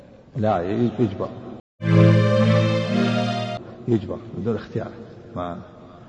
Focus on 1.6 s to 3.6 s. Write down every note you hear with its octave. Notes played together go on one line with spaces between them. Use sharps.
A2 E3 G#3 C5 D5
A2 E3 A3
A#2 G3 A#3 D#5 F5